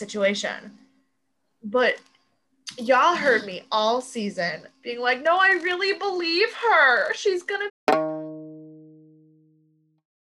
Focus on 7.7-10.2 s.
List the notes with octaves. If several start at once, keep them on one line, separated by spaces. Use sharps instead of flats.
D3 D#3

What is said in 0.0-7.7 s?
situation. But y'all heard me all season being like, no, I really believe her. She's gonna